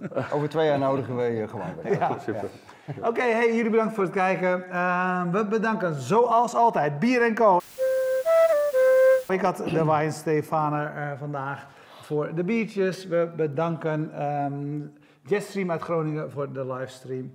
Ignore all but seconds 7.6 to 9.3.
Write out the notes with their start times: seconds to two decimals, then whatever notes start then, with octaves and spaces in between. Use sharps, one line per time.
7.79 C5
8.25 E5
8.48 E5
8.53 D5
8.73 C5